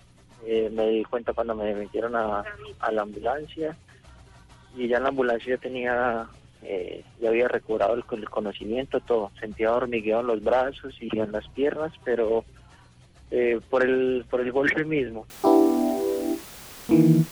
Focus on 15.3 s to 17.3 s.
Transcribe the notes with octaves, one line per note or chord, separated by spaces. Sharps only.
B3 D4 E4 G4
D#3 E3 A#3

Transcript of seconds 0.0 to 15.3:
Eh, me di cuenta cuando me metieron a, a la ambulancia y ya en la ambulancia ya tenía, eh, ya había recobrado el, conocimiento, todo. Sentía hormigueo en los brazos y en las piernas, pero eh, por el por el golpe mismo.